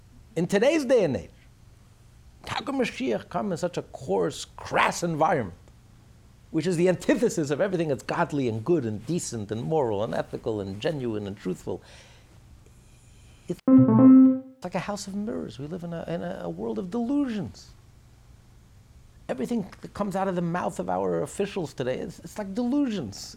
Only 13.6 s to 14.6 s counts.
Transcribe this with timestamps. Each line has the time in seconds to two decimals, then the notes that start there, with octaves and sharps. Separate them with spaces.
13.68 C4
13.78 B2
13.88 A3
13.99 C4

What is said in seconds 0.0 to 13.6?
in today's day and age. How can Mashiach come in such a coarse, crass environment, which is the antithesis of everything that's godly and good and decent and moral and ethical and genuine and truthful? It's